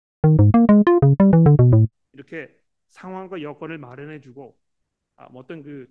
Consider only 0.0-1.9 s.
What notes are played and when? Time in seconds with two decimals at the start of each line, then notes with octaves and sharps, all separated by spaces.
0.24 D#3
0.39 G#2
0.54 A#3
0.69 G#3
0.87 F4
1.02 C#3
1.20 G3
1.33 E3
1.46 D3
1.59 B2
1.73 A2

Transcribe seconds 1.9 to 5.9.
이렇게 상황과 여건을 마련해주고 아, 뭐 어떤 그